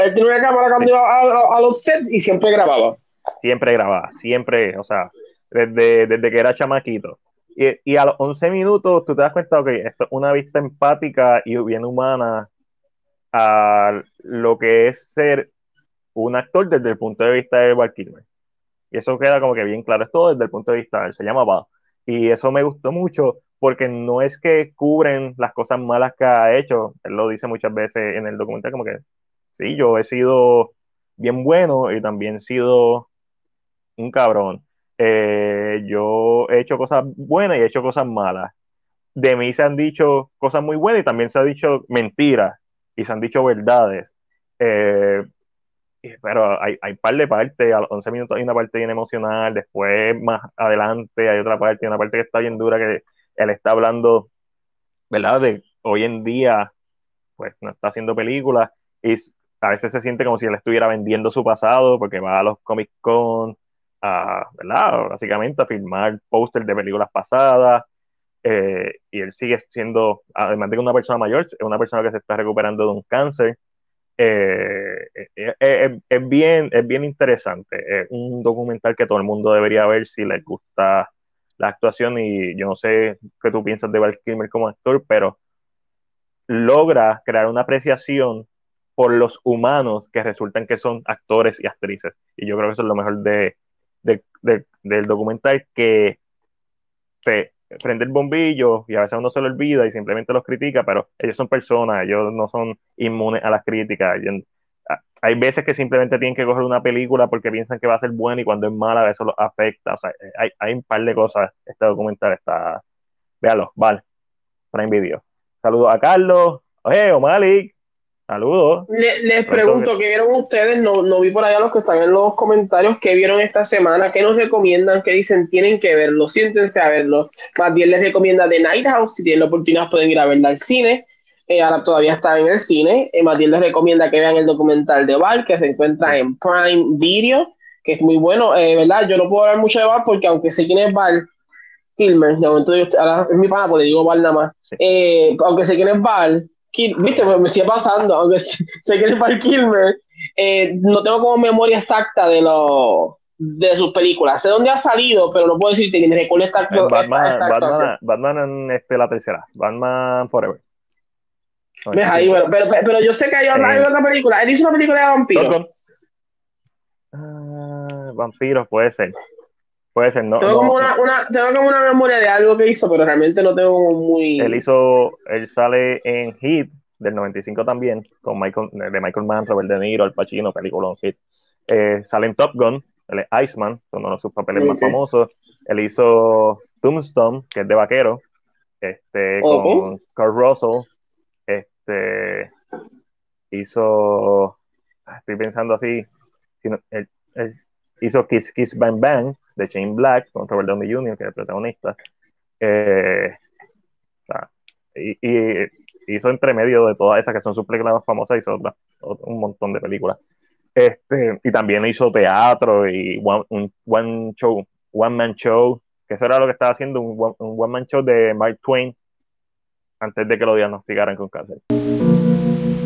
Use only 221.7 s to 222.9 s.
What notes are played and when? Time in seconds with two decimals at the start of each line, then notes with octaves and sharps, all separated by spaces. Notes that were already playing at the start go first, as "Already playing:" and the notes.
Already playing: B2 A#3 D4 G#4 D#5
222.00 D3 F3 A#3 F4 B4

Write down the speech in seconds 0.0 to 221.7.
Él tiene una cámara cuando iba a, los sets y siempre grababa. Siempre grababa, siempre, o sea, desde, desde que era chamaquito. Y, y, a los 11 minutos tú te das cuenta que esto es una vista empática y bien humana a lo que es ser un actor desde el punto de vista de Val Kilmer. Y eso queda como que bien claro, es todo desde el punto de vista de él, se llama Val. Y eso me gustó mucho porque no es que cubren las cosas malas que ha hecho, él lo dice muchas veces en el documental, como que sí, yo he sido bien bueno y también he sido un cabrón. Eh, yo he hecho cosas buenas y he hecho cosas malas. De mí se han dicho cosas muy buenas y también se han dicho mentiras y se han dicho verdades. Eh, pero hay, hay par de partes, a los 11 minutos hay una parte bien emocional, después más adelante hay otra parte, una parte que está bien dura, que él está hablando, ¿verdad? De hoy en día, pues no está haciendo películas y a veces se siente como si él estuviera vendiendo su pasado porque va a los Comic Con, a, ¿verdad? Básicamente a filmar póster de películas pasadas. Eh, y él sigue siendo, además de que una persona mayor, es una persona que se está recuperando de un cáncer. Eh, eh, es, bien, es bien interesante. Es un documental que todo el mundo debería ver si les gusta la actuación. Y yo no sé qué tú piensas de Val Kilmer como actor, pero logra crear una apreciación por los humanos que resultan que son actores y actrices. Y yo creo que eso es lo mejor de, del documental, que se prende el bombillo y a veces uno se lo olvida y simplemente los critica, pero ellos son personas, ellos no son inmunes a las críticas. hay veces que simplemente tienen que coger una película porque piensan que va a ser buena y cuando es mala eso los afecta. O sea, hay, hay un par de cosas. Este documental está. Véalo, vale. Prime Video. Saludos a Carlos, oye, Malik, Saludos. les pregunto, ¿qué vieron ustedes? No, no vi por allá los que están en los comentarios. ¿Qué vieron esta semana? ¿Qué nos recomiendan? ¿Qué dicen? Tienen que verlo, siéntense a verlo. Más bien les recomienda The Night House. Si tienen la oportunidad, pueden ir a verla al cine. Eh, ahora todavía está en el cine. Eh, bien les recomienda que vean el documental de Val, que se encuentra en Prime Video, que es muy bueno. Eh, ¿Verdad? Yo no puedo hablar mucho de Val porque, aunque sé quién es Val, Kilmer, de momento yo, ahora es mi pana, porque digo Val nada más. aunque sé quién es Val viste, me, sigue pasando, aunque sé que es Val Kilmer, eh, no tengo como memoria exacta de lo, de sus películas. Sé dónde ha salido, pero no puedo decirte que recuerdo esta, esta, Batman, Batman, Batman, en este, la tercera, Batman Forever. ahí, bueno, pero, pero, yo sé que hay, otra, eh, otra película. Él hizo una película de vampiros. Uh, vampiros, puede ser. Puede ser, no. Tengo, como una, una, tengo como una memoria de algo que hizo, pero realmente no tengo muy. Él hizo, él sale en Hit del 95 también, con Michael, de Michael Mann, Robert De Niro, Al Pacino, película Hit. Eh, sale en Top Gun, él es Iceman, uno de sus papeles más famosos. Él hizo Tombstone, que es de vaquero, este, con Carl Russell. Este, hizo, estoy pensando así, hizo Kiss Kiss Bang Bang, de Shane Black con Robert Downey Jr., que es el protagonista. Eh, y, hizo entre medio de todas esas que son sus películas famosas, hizo un montón de películas. Este, y también hizo teatro y un one show, one man show, que eso era lo que estaba haciendo, un one, man show de Mark Twain antes de que lo diagnosticaran con cáncer.